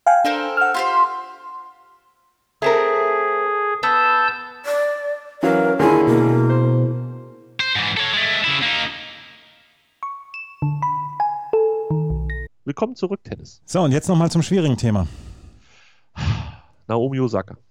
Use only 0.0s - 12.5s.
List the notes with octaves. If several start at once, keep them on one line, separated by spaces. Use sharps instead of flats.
F5 G5 G#5
D4 A4 A#4 C5
F#5 F6
F4 G4 C5
A3 C4 G#4 A#4
B3 A5 E6 G6
D5
E3 F#3 C#4 A#4 F5
D#2 D3 E4 G#4 A#4 G#5 C6
B2 A#3
C5
C5
G#2 E3
A4 C#5
G#3 A3
C#3 E4
A#3 D#4
C#6
E7
D3
B5
G#5
A4
D#3
B1
A#6